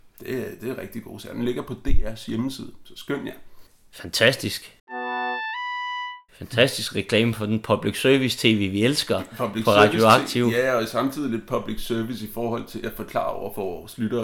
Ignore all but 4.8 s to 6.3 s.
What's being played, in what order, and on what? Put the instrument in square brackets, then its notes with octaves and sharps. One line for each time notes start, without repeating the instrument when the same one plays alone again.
[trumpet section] B3 F#4 B4 F#5 [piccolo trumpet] A5
[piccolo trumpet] B5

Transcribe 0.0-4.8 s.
Det er, det er rigtig god serie. Den ligger på DR's hjemmeside, så skøn jer. Fantastisk.